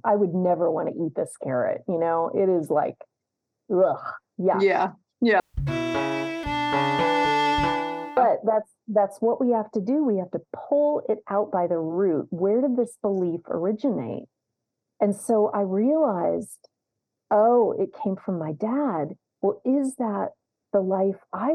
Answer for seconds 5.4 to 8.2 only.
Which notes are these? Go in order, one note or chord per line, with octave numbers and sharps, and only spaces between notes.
C#3
B2 E4
C#3
B2 D4
C#3
E3
D3
D3
E3